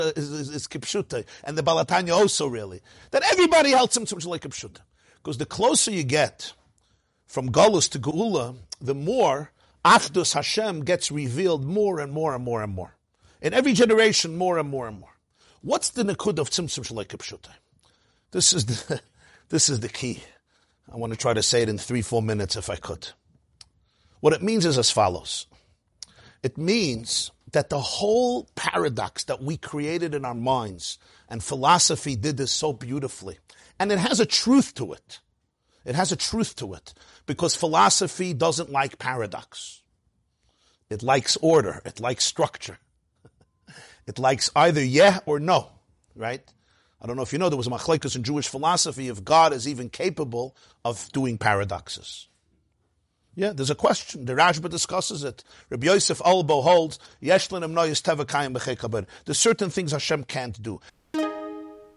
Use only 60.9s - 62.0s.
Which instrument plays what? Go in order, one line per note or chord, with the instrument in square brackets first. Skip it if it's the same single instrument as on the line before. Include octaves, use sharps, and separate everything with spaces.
[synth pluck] D#4
D#5
G#4